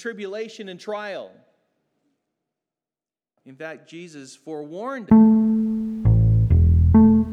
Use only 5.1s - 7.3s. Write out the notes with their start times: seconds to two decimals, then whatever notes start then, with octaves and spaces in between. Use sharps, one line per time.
5.11 A3
6.05 A1
6.50 E1
6.94 A3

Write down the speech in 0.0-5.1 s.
tribulation and trial. In fact, Jesus forewarned